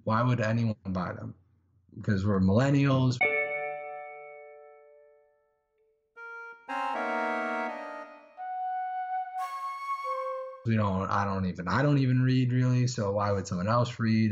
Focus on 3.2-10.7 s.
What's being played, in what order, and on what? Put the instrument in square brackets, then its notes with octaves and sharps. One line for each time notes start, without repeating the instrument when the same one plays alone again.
[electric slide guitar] A4 D5 F#5
[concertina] A#4
C4 C#4 C5 G#5 A#5
A#3 B3 D#4 A#4 C#5 E5
D4 D#5
[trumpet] F#5
[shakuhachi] C#6
[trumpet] C5